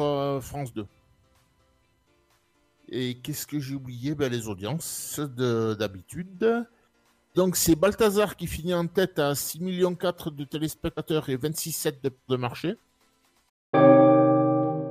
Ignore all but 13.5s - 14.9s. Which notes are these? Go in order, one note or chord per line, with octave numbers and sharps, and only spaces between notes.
C3 D#3 C#5 G5 D6